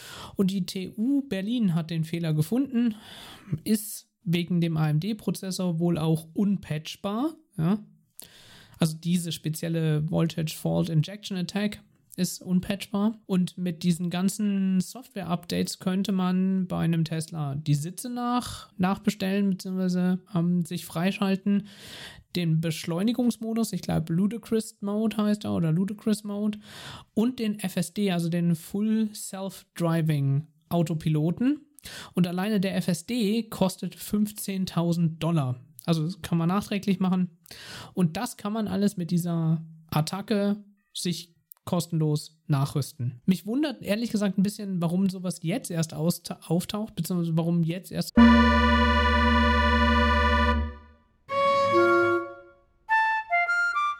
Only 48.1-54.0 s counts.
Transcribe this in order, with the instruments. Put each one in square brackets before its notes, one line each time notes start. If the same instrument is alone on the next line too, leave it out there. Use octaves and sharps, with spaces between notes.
[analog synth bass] D2 [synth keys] A#3 [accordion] B4 D5
[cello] C#5
[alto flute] F4
[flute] A5
F5
F6
D6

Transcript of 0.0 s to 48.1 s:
Und die TU Berlin hat den Fehler gefunden, ist wegen dem AMD-Prozessor wohl auch unpatchbar. Ja? Also diese spezielle Voltage Fault Injection Attack ist unpatchbar. Und mit diesen ganzen Software-Updates könnte man bei einem Tesla die Sitze nach, nachbestellen bzw. Ähm, sich freischalten. Den Beschleunigungsmodus, ich glaube Ludicrous Mode heißt er oder Ludicrous Mode und den FSD, also den Full Self-Driving Autopiloten. Und alleine der FSD kostet 15.000 Dollar. Also das kann man nachträglich machen. Und das kann man alles mit dieser Attacke sich kostenlos nachrüsten. Mich wundert ehrlich gesagt ein bisschen, warum sowas jetzt erst auftaucht, beziehungsweise warum jetzt erst